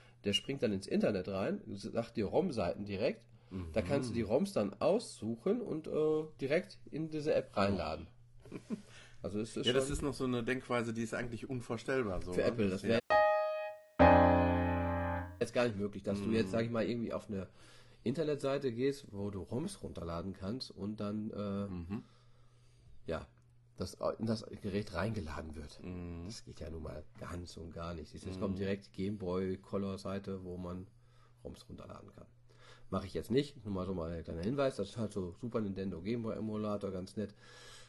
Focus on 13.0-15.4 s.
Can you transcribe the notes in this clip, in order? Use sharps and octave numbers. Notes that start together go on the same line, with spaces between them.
D#5 G#5
F2 D4 C5 D#5 G#5